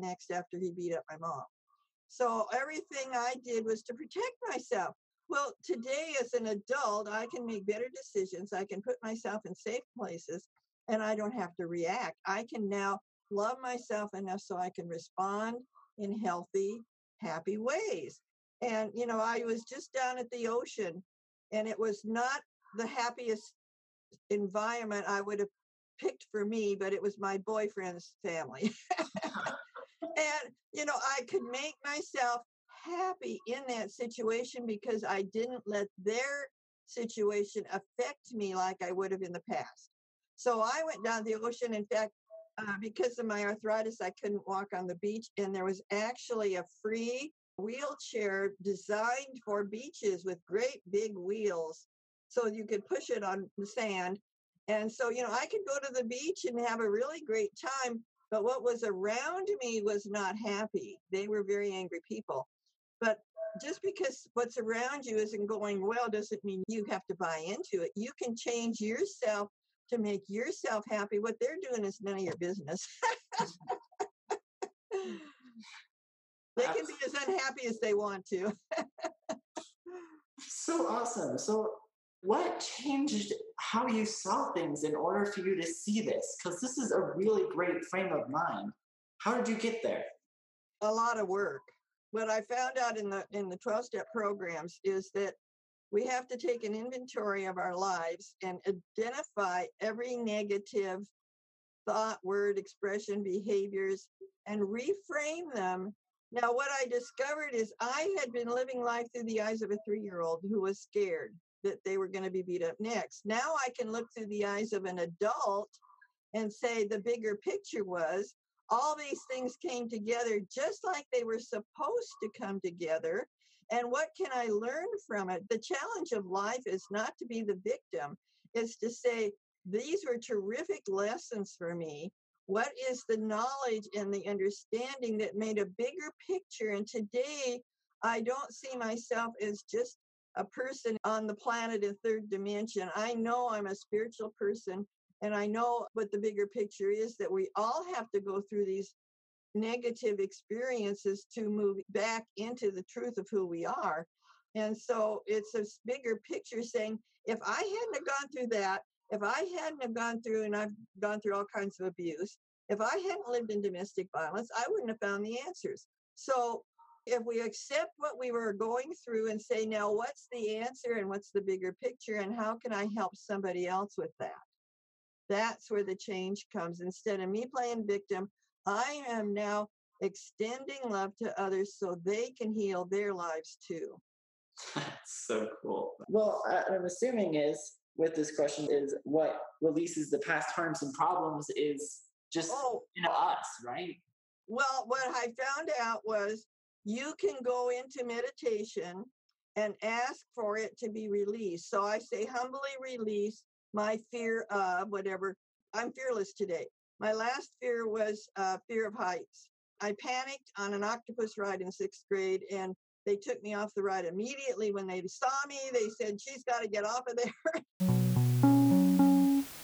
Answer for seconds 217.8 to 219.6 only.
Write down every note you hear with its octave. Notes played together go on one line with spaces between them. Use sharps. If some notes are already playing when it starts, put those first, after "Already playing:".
Already playing: F#3
B2
B2
C#4
F#3
C#4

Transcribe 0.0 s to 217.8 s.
next after he beat up my mom so everything i did was to protect myself well today as an adult i can make better decisions i can put myself in safe places and i don't have to react i can now love myself enough so i can respond in healthy happy ways. And, you know, I was just down at the ocean and it was not the happiest environment I would have picked for me, but it was my boyfriend's family. and, you know, I could make myself happy in that situation because I didn't let their situation affect me like I would have in the past. So I went down the ocean. In fact, uh, because of my arthritis, I couldn't walk on the beach, and there was actually a free wheelchair designed for beaches with great big wheels so you could push it on the sand. And so, you know, I could go to the beach and have a really great time, but what was around me was not happy. They were very angry people. But just because what's around you isn't going well doesn't mean you have to buy into it. You can change yourself to make yourself happy. What they're doing is none of your business. Mm. they can be as unhappy as they want to. so awesome. So, what changed how you saw things in order for you to see this? Because this is a really great frame of mind. How did you get there? A lot of work. What I found out in the in the 12 step programs is that we have to take an inventory of our lives and identify every negative thought, word, expression, behaviors, and reframe them. Now, what I discovered is I had been living life through the eyes of a three year old who was scared that they were going to be beat up next. Now I can look through the eyes of an adult and say the bigger picture was all these things came together just like they were supposed to come together. And what can I learn from it? The challenge of life is not to be the victim, is to say, these were terrific lessons for me. What is the knowledge and the understanding that made a bigger picture? And today, I don't see myself as just a person on the planet in third dimension. I know I'm a spiritual person and I know what the bigger picture is that we all have to go through these negative experiences to move back into the truth of who we are. And so it's a bigger picture saying, if I hadn't have gone through that, if I hadn't have gone through, and I've gone through all kinds of abuse, if I hadn't lived in domestic violence, I wouldn't have found the answers. So if we accept what we were going through and say, now what's the answer and what's the bigger picture and how can I help somebody else with that? That's where the change comes. Instead of me playing victim, I am now extending love to others so they can heal their lives too. That's so cool. Well, I'm assuming is with this question is what releases the past harms and problems is just oh, you know us, right? Well, what I found out was you can go into meditation and ask for it to be released. So I say humbly release my fear of whatever. I'm fearless today. My last fear was uh, fear of heights. I panicked on an octopus ride in sixth grade, and they took me off the ride immediately. When they saw me, they said, She's got to get off of there.